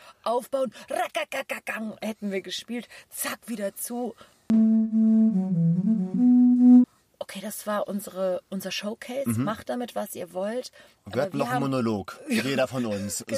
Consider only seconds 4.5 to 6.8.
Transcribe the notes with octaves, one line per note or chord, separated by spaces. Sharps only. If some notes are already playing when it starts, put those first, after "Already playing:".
Already playing: A3
A3
F#3
E3
F#3
A3
F#3
B3
B3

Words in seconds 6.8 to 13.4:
okay, das war unsere, unser Showcase, mhm. macht damit, was ihr wollt. wir hatten noch einen Monolog, jeder von uns. genau.